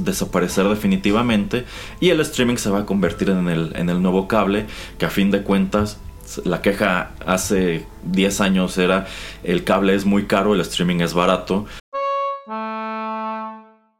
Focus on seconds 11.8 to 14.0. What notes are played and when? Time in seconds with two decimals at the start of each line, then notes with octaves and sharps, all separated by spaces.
11.94 C#5
12.49 A3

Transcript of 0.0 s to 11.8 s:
desaparecer definitivamente y el streaming se va a convertir en el, en el nuevo cable, que a fin de cuentas la queja hace 10 años era el cable es muy caro, el streaming es barato.